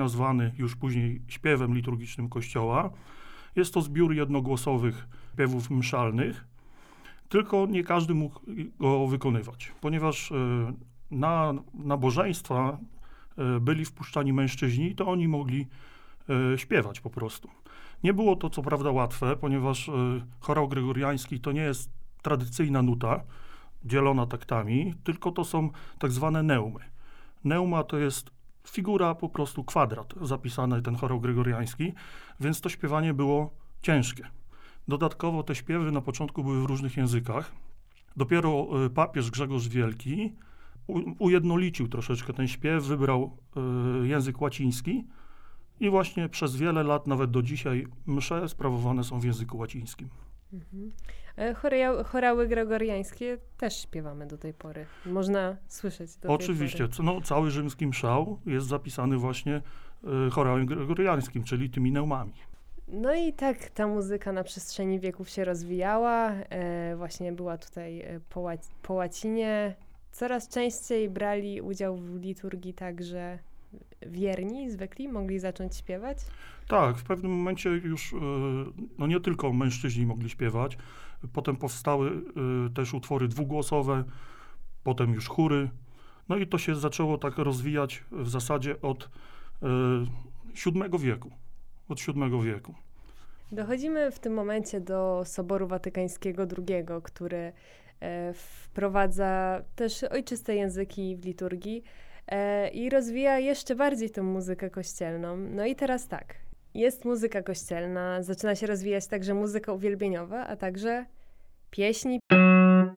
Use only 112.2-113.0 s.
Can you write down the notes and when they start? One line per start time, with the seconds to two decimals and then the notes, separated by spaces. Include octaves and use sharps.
112.31 F#3